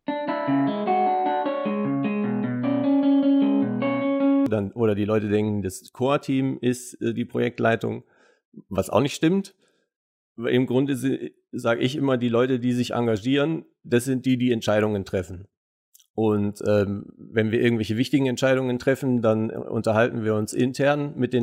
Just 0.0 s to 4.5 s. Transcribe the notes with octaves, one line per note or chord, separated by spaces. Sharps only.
D4
D4 E4
C#3
G#3
G#3 F#4
D4
D4
D4 C#5
G#3
C#3
G#3
B2
B2
C#4 D5
C#4
C#4
C#4
G#3
B2
C#4 C#5
C#4
C#4